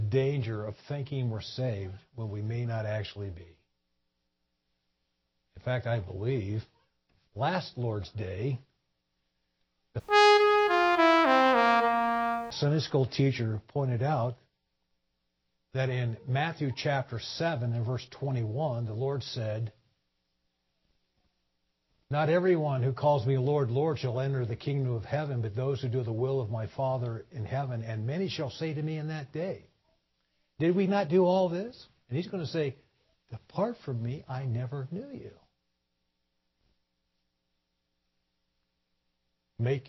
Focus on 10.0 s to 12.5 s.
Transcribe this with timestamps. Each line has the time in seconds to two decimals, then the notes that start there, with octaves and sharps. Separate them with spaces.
10.11 G#4
10.39 G#4
10.69 F4
10.97 E4
11.26 C4
11.54 A#3
11.82 A#3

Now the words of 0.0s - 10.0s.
danger of thinking we're saved when we may not actually be. In fact, I believe last Lord's Day, the